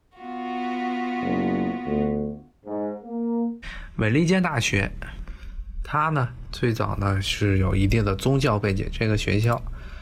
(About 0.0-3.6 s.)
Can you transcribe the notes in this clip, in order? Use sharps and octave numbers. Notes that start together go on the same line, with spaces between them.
B3 F4 F#4
F#1
D2
G#2
A#3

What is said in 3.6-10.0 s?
美利坚大学，它呢最早呢是有一定的宗教背景，这个学校